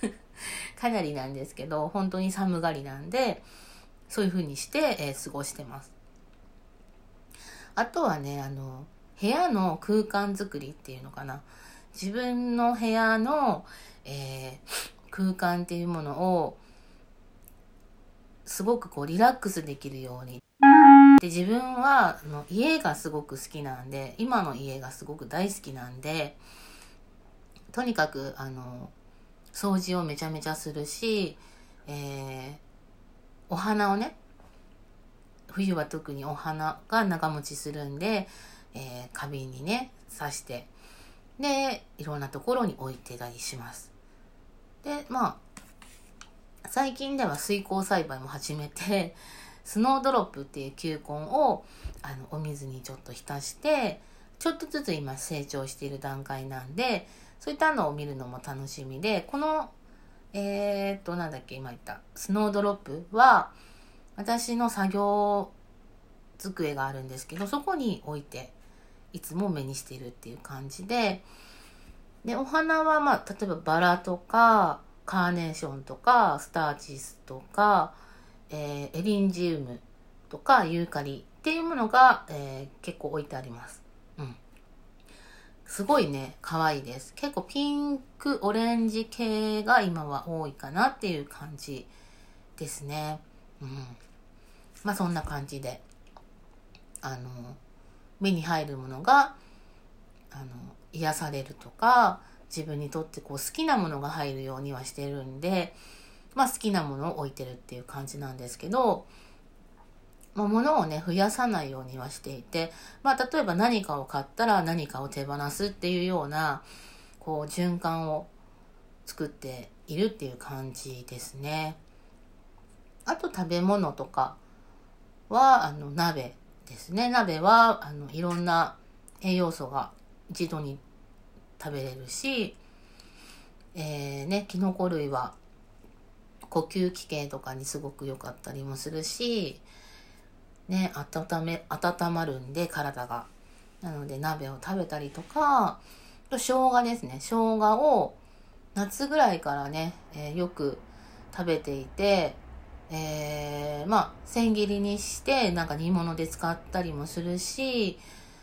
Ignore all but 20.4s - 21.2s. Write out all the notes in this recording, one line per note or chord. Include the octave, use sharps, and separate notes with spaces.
C#4 G#5
D#4
C#4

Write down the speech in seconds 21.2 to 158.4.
で、自分はあの家がすごく好きなんで、今の家がすごく大好きなんで、とにかく、あの、掃除をめちゃめちゃするし、えー、お花をね、冬は特にお花が長持ちするんで、えー、花瓶にね、刺して、で、いろんなところに置いてたりします。で、まあ、最近では水耕栽培も始めて、スノードロップっていう球根をあのお水にちょっと浸して、ちょっとずつ今成長している段階なんで、そういったのを見るのも楽しみで、この、えー、っと、なんだっけ、今言った、スノードロップは、私の作業机があるんですけど、そこに置いて、いつも目にしているっていう感じで、で、お花は、まあ、例えばバラとか、カーネーションとか、スターチスとか、えー、エリンジウムとか、ユーカリっていうものが、えー、結構置いてあります。うん。すごいね、可愛いです。結構ピンク、オレンジ系が今は多いかなっていう感じですね。うん。まあそんな感じで、あの、目に入るものが、あの、癒されるとか、自分にとってこう好きなものが入るようにはしてるんで、まあ好きなものを置いてるっていう感じなんですけど、まあ、物をね、増やさないようにはしていて、まあ例えば何かを買ったら何かを手放すっていうような、こう循環を作っているっていう感じですね。あと食べ物とかは、あの、鍋ですね。鍋は、あの、いろんな栄養素が一度に食べれるし、えー、ね、キノコ類は呼吸器系とかにすごく良かったりもするし、ね、温め、温まるんで体が。なので鍋を食べたりとか、と生姜ですね。生姜を夏ぐらいからね、えー、よく食べていて、えー、まあ、千切りにして、なんか煮物で使ったりもするし、